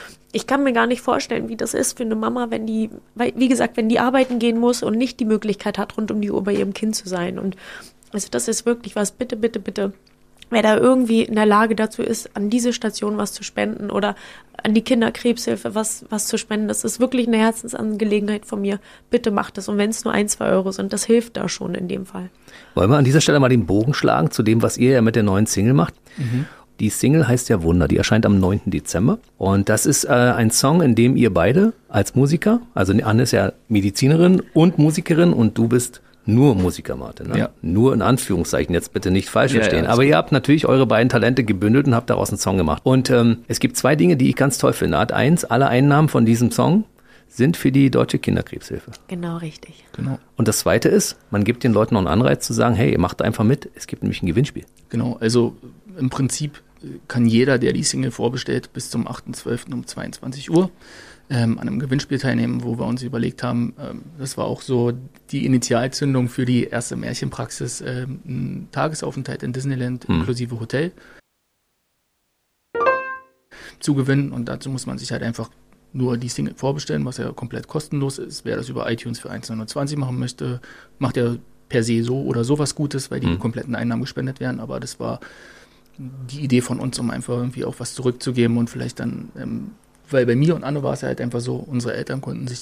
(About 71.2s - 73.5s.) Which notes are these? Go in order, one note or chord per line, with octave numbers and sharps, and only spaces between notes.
A#4
D6
C5